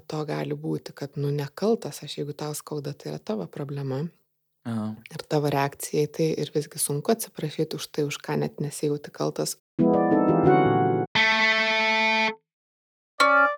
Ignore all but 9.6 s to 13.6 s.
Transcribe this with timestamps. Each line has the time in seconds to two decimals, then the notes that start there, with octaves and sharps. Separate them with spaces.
9.79 F3 G#3 B3 E4
9.94 D5
10.11 C4 D#4 A4
10.28 E3 F4 G4
10.43 D3 C#4 F#4 F#5
10.66 A#2
11.16 A3
13.20 C#4 D5